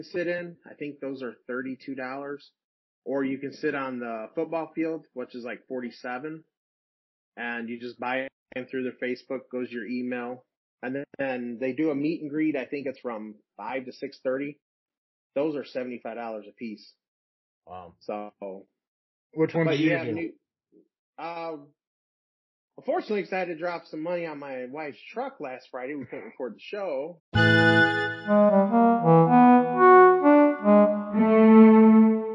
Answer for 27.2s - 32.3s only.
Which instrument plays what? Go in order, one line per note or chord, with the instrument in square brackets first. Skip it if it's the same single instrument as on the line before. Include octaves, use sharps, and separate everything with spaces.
[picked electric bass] A2 [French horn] E3 [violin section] G#4 A6 [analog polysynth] F#6
[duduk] G#3
G3
A#3
E3
B3
F#4
D4
G#3
[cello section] A3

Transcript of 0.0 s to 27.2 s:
sit in. I think those are $32 or you can sit on the football field, which is like 47 and you just buy it through their Facebook, goes your email. And then, then they do a meet and greet. I think it's from five to 630. Those are $75 a piece. wow. So Which one but did you you have do? new. Uh, unfortunately, 'cause I had to drop some money on my wife's truck last Friday. We couldn't record the show,